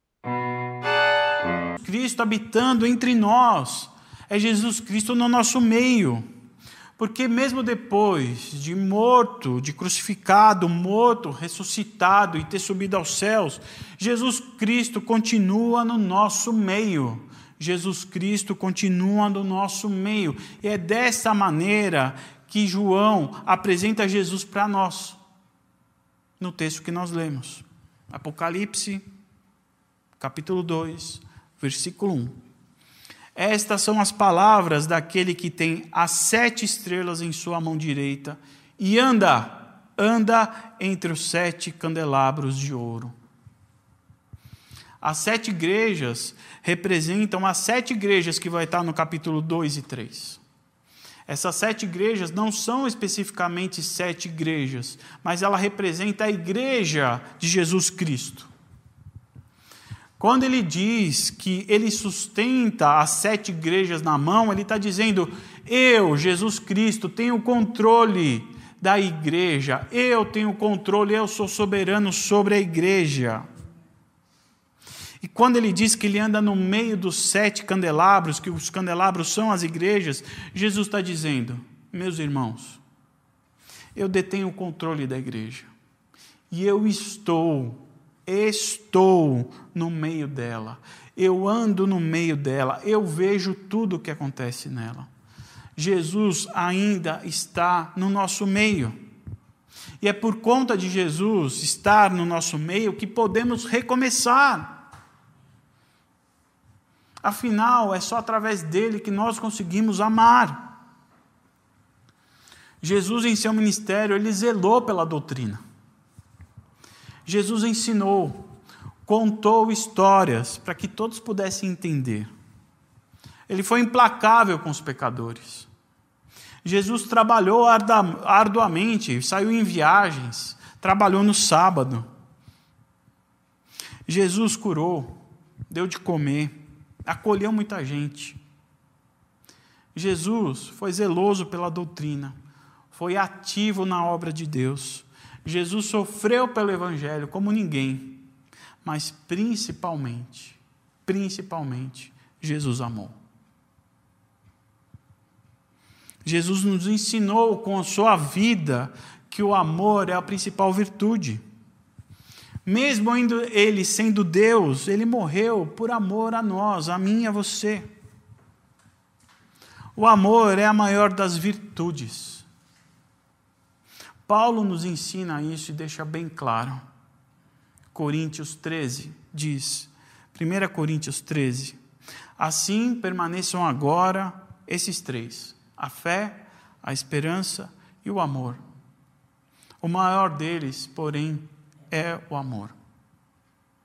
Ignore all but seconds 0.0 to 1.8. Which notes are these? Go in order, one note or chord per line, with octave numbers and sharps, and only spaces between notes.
B2
G#4 D5 F#5 A5 A#5
F2